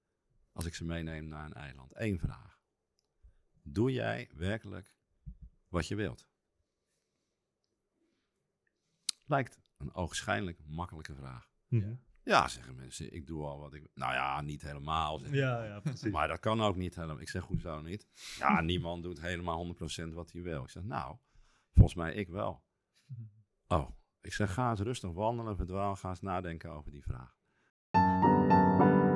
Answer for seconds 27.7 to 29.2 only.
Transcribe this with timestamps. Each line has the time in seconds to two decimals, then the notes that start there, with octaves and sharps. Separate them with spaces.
27.94 F#2 A5
28.22 D3 G3 B3 A#5
28.50 F#2 A5
28.78 D3 G3 B3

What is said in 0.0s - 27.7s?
Als ik ze meeneem naar een eiland. Eén vraag. Doe jij werkelijk wat je wilt? Lijkt een ogenschijnlijk makkelijke vraag. Mhm. Ja, zeggen mensen, ik doe al wat ik... Nou ja, niet helemaal. Ja, ja, precies. Maar dat kan ook niet helemaal. Ik zeg, hoezo niet? Ja, niemand doet helemaal 100% wat hij wil. Ik zeg, nou, volgens mij ik wel. Oh, ik zeg, ga eens rustig wandelen, verdwaal, ga eens nadenken over die vraag.